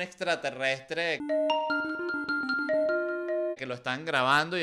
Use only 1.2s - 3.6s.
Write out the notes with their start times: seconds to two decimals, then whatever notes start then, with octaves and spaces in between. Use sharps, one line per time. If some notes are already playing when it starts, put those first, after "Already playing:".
Already playing: D4
1.29 D#5
1.50 A#5
1.70 D4 F6
1.85 D#4 F6
1.99 F4
2.09 F6
2.14 D4
2.29 D4 F6
2.43 C4
2.49 F6
2.59 D4
2.69 D#5
2.74 D4
2.89 F4 F6
3.09 F6
3.28 D#5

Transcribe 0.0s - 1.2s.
extraterrestre